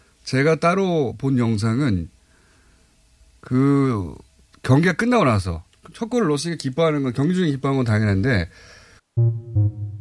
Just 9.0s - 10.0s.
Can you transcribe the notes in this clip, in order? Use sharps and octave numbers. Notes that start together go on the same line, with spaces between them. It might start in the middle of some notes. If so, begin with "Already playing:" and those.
A#2
G#2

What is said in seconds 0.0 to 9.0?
제가 따로 본 영상은 그 경기가 끝나고 나서 첫 골을 넣었으니까 기뻐하는 건 경기 중에 기뻐하는 건 당연한데